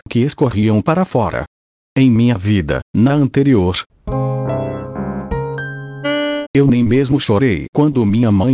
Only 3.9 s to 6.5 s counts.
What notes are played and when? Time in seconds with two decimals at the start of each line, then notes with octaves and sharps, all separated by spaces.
4.07 C3 G#3 C4
4.45 C2 G2 E5
4.95 C#2 G3
5.31 C#3 A#4 A#5
5.58 G6
6.04 D4